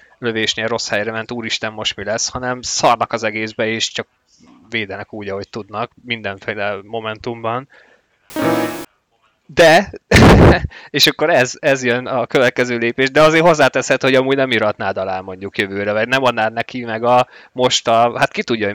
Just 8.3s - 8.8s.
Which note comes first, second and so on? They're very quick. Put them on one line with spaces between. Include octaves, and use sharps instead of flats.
D#4 C#4 A#2 E3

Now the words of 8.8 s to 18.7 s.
De, és akkor ez, ez jön a következő lépés, de azért hozzáteszed, hogy amúgy nem iratnád alá mondjuk jövőre, vagy nem adnád neki meg a most a, hát ki tudja, hogy